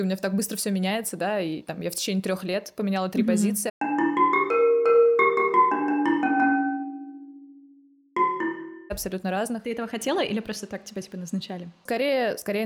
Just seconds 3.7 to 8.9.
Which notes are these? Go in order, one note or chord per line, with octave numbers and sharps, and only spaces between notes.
D4
E4
F#4
G4
A#4
A#4
G4
G4
F#4
D4
D4
E4
C#4
C#4
F#4
E4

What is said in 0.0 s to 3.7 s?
у меня так быстро все меняется, да, и там я в течение трех лет поменяла три mm-hmm. позиции